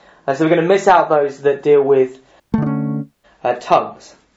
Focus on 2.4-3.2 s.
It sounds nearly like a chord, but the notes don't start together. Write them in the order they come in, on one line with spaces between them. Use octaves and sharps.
A3 D3 D4 C#4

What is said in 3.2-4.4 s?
uh, tongues